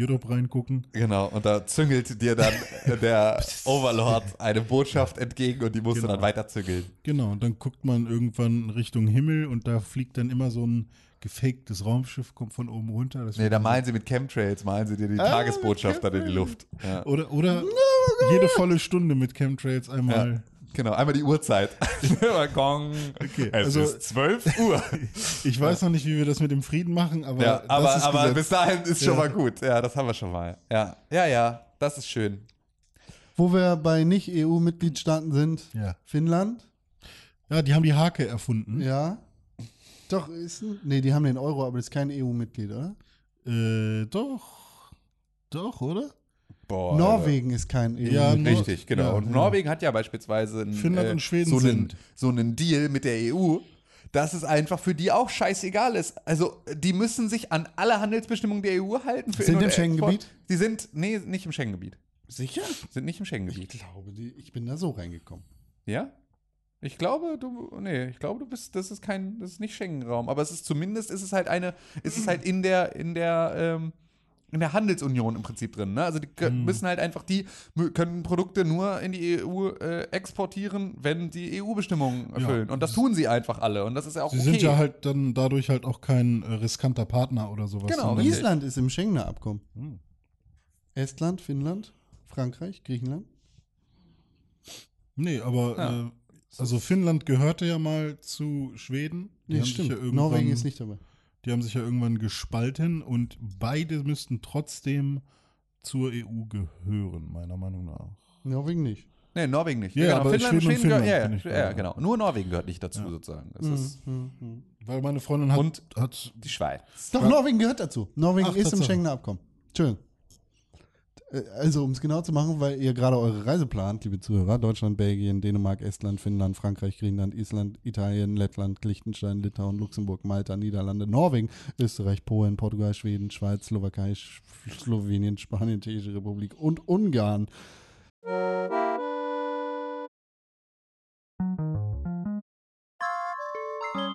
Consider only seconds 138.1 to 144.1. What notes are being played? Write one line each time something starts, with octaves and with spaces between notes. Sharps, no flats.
F#3 A#4
A#3 E4 G4 A#4
D4 B4
F#3
D#3
G#2
C#2
F3
G#3
F5 C6 C#6 E6 G#6 A6
D5
A4
A#5 E6 C7
G3 C#4 C#5 D#6 G7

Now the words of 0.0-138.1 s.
Europe reingucken. Genau, und da züngelt dir dann der Overlord eine Botschaft entgegen und die musst du Genau. dann weiter züngeln. Genau, und dann guckt man irgendwann Richtung Himmel und da fliegt dann immer so ein gefaktes Raumschiff, kommt von oben runter. Das Nee, da malen sie mit Chemtrails, malen sie dir die Ah, Tagesbotschaft dann in die Luft. Ja. Oder, oder jede volle Stunde mit Chemtrails einmal. Ja. Genau, einmal die Uhrzeit. Gong. Okay, es also- ist 12 Uhr. Ich weiß noch nicht, wie wir das mit dem Frieden machen, aber, ja, das aber, ist aber bis dahin ist schon Ja. mal gut. Ja, das haben wir schon mal. Ja, ja, ja das ist schön. Wo wir bei Nicht-EU-Mitgliedstaaten sind, Ja. Finnland, ja, die haben die Hake erfunden. ja. Doch, ist ein, nee, die haben den Euro, aber das ist kein EU-Mitglied, oder? Äh, doch. Doch, oder? Boah, Norwegen ist kein EU-Mitglied. Ja, Alter. Nor- Richtig, genau. ja, und ja. Norwegen hat ja beispielsweise einen, Finnland und Schweden so, einen, so einen Deal mit der EU, dass es einfach für die auch scheißegal ist. Also, die müssen sich an alle Handelsbestimmungen der EU halten. Für Sind im Schengen-Gebiet? Die sind, nee, nicht im Schengen-Gebiet. Sicher? Sind nicht im Ich Schengen-Gebiet. glaube, die, ich bin da so reingekommen. Ja? Ich glaube, du, nee, ich glaube, du bist, das ist kein, das ist nicht Schengen-Raum, aber es ist zumindest, ist es halt eine, ist es halt in der, in der, ähm, in der Handelsunion im Prinzip drin. Ne? Also die können, müssen halt einfach, die können Produkte nur in die EU äh, exportieren, wenn die EU-Bestimmungen erfüllen. Und das tun sie einfach alle. Und das ist ja auch Sie okay. sind ja halt dann dadurch halt auch kein äh, riskanter Partner oder sowas. Genau. Island ist im Schengener Abkommen. Hm. Estland, Finnland, Frankreich, Griechenland. Nee, aber Ja. äh, also Finnland gehörte ja mal zu Schweden. Die Nee, haben sich stimmt. ja irgendwann- Norwegen ist nicht dabei. Die haben sich ja irgendwann gespalten und beide müssten trotzdem zur EU gehören, meiner Meinung nach. Norwegen nicht. Nee, Norwegen nicht. Ja, aber Schweden und gehört, Finnland ja, bin ich ja, ja, ja. genau. Nur Norwegen gehört nicht dazu sozusagen. Das ist Weil meine Freundin hat, Und- hat die Schweiz. Doch, Norwegen gehört dazu. Norwegen Ach, ist im. Schengener Abkommen. Entschuldigung. Äh, Also, um es genau zu machen, weil ihr gerade eure Reise plant, liebe Zuhörer, Deutschland, Belgien, Dänemark, Estland, Finnland, Frankreich, Griechenland, Island, Italien, Lettland, Liechtenstein, Litauen, Luxemburg, Malta, Niederlande, Norwegen, Österreich, Polen, Portugal, Schweden, Schweiz, Slowakei, Slowenien, Spanien, Tschechische Republik und Ungarn.